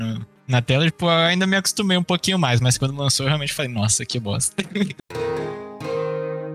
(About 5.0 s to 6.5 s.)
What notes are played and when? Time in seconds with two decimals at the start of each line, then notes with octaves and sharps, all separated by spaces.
5.10 F2 D#3
5.37 G#3
5.80 D#3 C4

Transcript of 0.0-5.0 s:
no, na tela, tipo, eu ainda me acostumei um pouquinho mais, mas quando lançou eu realmente falei, nossa, que bosta.